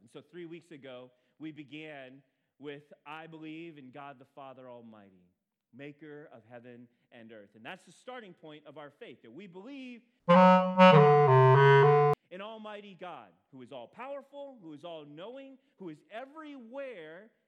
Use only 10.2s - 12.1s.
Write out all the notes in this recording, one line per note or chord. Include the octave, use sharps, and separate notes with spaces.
F3
F#3
F#3
D#3
D3
C3
C#3
D3